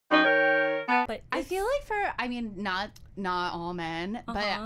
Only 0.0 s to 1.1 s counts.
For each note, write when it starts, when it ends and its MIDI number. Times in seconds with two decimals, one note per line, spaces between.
0.11 0.22 42
0.11 0.22 63
0.11 0.63 79
0.25 0.79 51
0.25 0.79 70
0.25 0.79 73
0.89 1.01 59
0.89 1.03 81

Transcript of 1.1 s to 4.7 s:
But I feel like for I mean not not all men, but Uh-huh.